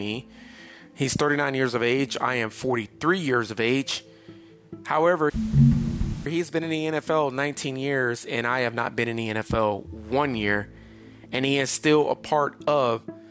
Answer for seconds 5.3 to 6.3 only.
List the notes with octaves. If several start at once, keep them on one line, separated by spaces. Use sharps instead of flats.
A3
C#3 A#3
E3 F3
E2 G#2
D4 E4